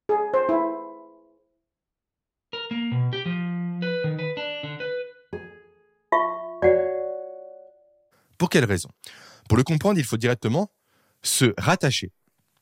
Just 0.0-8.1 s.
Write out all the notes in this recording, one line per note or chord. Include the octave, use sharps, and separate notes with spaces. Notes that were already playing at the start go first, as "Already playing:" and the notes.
G#4
C5
E4
A#4
A#3
B2
G4
F3
B4
D#3
B4
D4
D3
B4
G#4
F4 E5 C#6
F#4 C#5 D5 F#5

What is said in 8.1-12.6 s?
Pour quelle raison? Pour le comprendre, il faut directement se rattacher